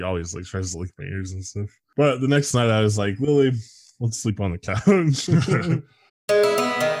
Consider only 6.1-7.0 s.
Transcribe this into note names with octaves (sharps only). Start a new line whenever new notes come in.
G#3
E4
B3
D#3